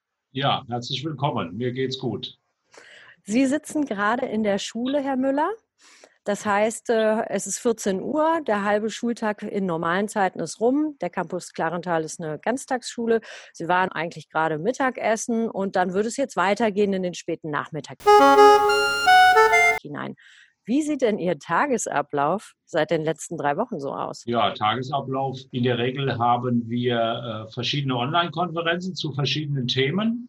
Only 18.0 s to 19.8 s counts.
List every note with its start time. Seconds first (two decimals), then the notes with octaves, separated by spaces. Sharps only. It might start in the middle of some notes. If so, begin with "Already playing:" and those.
18.06 G#4
18.19 C#4
18.37 G#4
18.69 F6
19.07 F#5
19.36 A4
19.52 F5